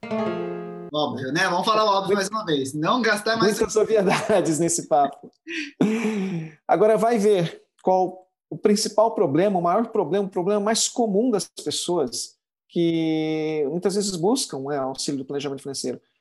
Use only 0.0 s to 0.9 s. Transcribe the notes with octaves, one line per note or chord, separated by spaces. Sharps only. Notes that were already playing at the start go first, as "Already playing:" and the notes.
A#3
A3
G#4
F3